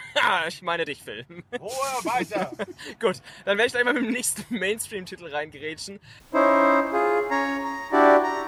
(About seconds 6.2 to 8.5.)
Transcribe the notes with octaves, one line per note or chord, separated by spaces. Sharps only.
C#4 D#4 E4 C5
F4 G#4
C#4 C#5 A#5
A#5
D4 E4 F#4 G4 D5
A#5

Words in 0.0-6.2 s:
ich meine dich, Phil. Oh, weiter. Gut, dann werde ich gleich mal mit dem nächsten Mainstream-Titel reingerätschen.